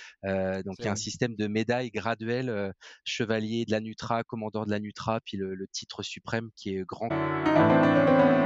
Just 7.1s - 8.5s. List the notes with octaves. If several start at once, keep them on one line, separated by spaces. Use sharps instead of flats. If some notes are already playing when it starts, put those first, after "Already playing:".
Already playing: F#2 D3 D4 E4
D#4
A2 E3 D4 E4
C4 D4
D4
C#4
C4
B3 C#4